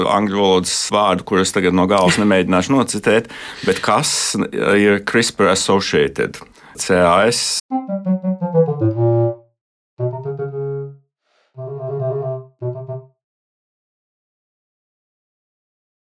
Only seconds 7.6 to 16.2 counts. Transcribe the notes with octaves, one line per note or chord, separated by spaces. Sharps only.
C4
G3
F#3
F#3
F3
E3
D3
A2
A#2
B2
C3
C#3
C#3
C#3
C3
C#3
C3
C#3
C3
C#3
C3
B2
C3
C3